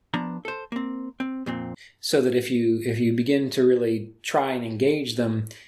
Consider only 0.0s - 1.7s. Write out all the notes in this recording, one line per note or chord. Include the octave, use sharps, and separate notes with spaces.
F3 B3 D4 A#5
A4 C5
A#3 C4
C4
F2 A#2 C4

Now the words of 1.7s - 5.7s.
so that if you if you begin to really try and engage them,